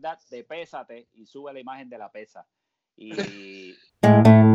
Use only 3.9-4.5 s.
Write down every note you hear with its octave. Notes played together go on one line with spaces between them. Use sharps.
A2 G#3
A2 A3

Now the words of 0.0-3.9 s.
Dad de pésate y sube la imagen de la pesa. Y,